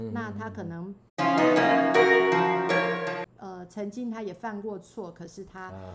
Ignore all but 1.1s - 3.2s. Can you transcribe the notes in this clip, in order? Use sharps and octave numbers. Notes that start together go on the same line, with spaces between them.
F3 C#4 F4
B3 D#4
F#2 A#3 C#4
F#2 F#4 A#4
F3
F3 A#4 C#5
F3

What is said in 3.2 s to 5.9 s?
呃，曾经他也犯过错，可是他、啊、